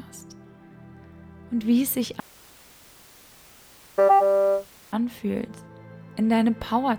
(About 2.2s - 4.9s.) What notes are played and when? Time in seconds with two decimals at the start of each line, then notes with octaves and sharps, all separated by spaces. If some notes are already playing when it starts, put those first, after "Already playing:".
3.98 G3
4.09 G4
4.21 G3